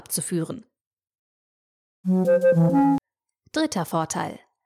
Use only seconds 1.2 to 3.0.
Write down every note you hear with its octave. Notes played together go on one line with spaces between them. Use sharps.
F#3
C5
C5
E3
C#4